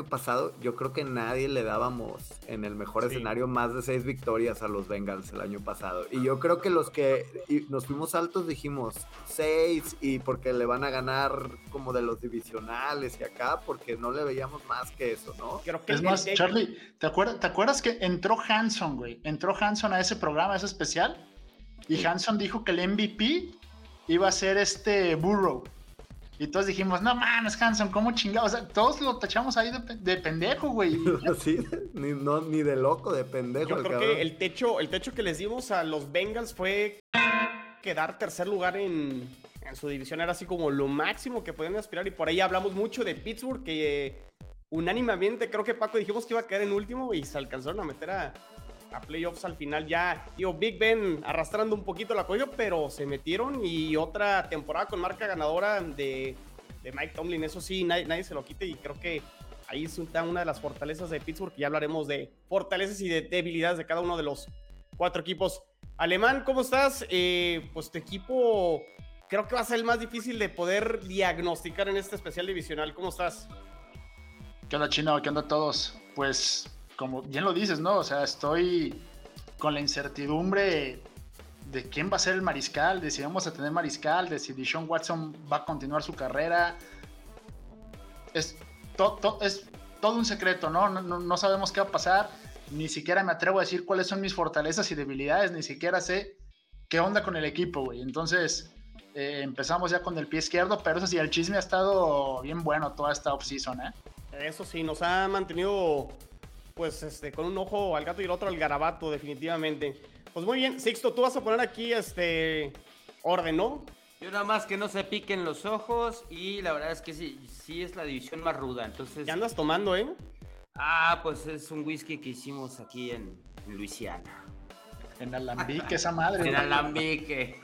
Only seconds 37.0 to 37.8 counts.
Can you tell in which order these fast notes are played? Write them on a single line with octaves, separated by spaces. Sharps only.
A#3 C5 B4 A3 F4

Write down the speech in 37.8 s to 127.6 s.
quedar tercer lugar en, su división. Era así como lo máximo que podían aspirar. Y por ahí hablamos mucho de Pittsburgh, que eh, unánimemente creo que Paco dijimos que iba a quedar en último y se alcanzaron a meter a, a playoffs al final ya, digo, Big Ben arrastrando un poquito la cuello, pero se metieron y otra temporada con marca ganadora de, Mike Tomlin, eso sí, nadie, se lo quite y creo que ahí está una de las fortalezas de Pittsburgh, ya hablaremos de fortalezas y de debilidades de cada uno de los cuatro equipos. Alemán, ¿cómo estás? Eh, pues tu equipo creo que va a ser el más difícil de poder diagnosticar en este especial divisional. ¿Cómo estás? ¿Qué onda, Chino? ¿Qué onda todos? Pues como bien lo dices, ¿no? O sea, estoy con la incertidumbre de quién va a ser el mariscal, de si vamos a tener mariscal, de si Deshaun Watson va a continuar su carrera. Es, es todo un secreto, ¿no? ¿no? No sabemos qué va a pasar. Ni siquiera me atrevo a decir cuáles son mis fortalezas y debilidades, ni siquiera sé qué onda con el equipo, güey. Entonces, eh, empezamos ya con el pie izquierdo, pero eso sí, el chisme ha estado bien bueno toda esta offseason, ¿eh? Eso sí, nos ha mantenido pues este, con un ojo al gato y el otro al garabato, definitivamente. Pues muy bien, Sixto, tú vas a poner aquí este orden, ¿no? Yo nada más que no se piquen los ojos y la verdad es que sí, sí es la división más ruda, entonces... ¿Qué andas tomando, eh? Ah, pues es un whisky que hicimos aquí en, Luisiana. En alambique, esa madre. En alambique.